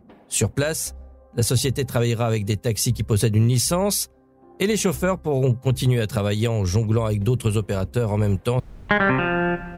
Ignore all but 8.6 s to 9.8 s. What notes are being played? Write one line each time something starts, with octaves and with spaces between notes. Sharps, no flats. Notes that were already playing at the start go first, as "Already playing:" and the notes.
G#3
G3
C3
F3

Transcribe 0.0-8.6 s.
Sur place, la société travaillera avec des taxis qui possèdent une licence et les chauffeurs pourront continuer à travailler en jonglant avec d'autres opérateurs en même temps